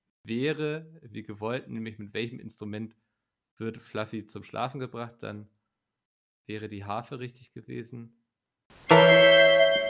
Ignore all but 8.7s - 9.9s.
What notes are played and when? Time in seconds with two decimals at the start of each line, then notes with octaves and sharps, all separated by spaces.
8.91 E3 A#4 C#5 E5 A5 G6 C7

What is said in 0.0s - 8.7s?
wäre, wie gewollt, nämlich mit welchem Instrument wird Fluffy zum Schlafen gebracht, dann wäre die Harfe richtig gewesen.